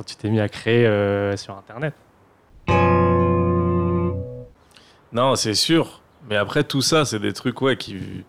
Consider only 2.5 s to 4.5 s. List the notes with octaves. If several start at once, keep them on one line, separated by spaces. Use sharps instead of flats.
F#2 B2 F3 C#5 G#5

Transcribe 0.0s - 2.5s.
tu t'es mis à créer sur Internet.